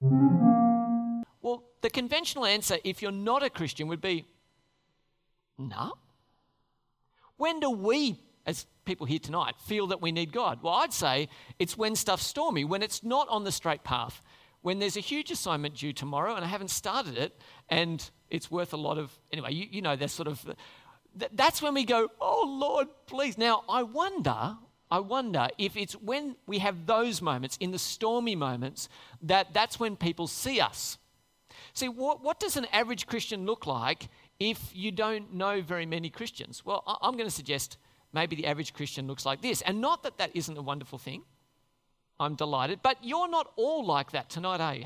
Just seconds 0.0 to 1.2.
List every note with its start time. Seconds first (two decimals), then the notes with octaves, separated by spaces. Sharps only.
0.01 C3
0.11 C4
0.20 C#4
0.30 F3
0.40 A#3